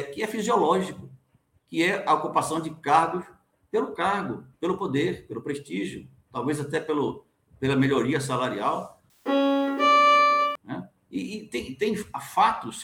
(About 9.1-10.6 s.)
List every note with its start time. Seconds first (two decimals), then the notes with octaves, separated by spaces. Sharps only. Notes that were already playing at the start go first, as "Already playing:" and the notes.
9.26 C#4
9.79 D5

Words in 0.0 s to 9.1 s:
que é fisiológico, que é a ocupação de cargos pelo cargo, pelo poder, pelo prestígio, talvez até pelo, pela melhoria salarial,